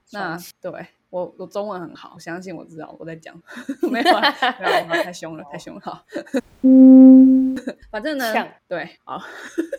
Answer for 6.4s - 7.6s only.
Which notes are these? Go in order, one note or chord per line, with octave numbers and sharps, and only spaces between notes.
C4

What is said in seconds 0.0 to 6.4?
那对我我中文很好，相信我知道我在讲，没有没有，太凶了，太凶了。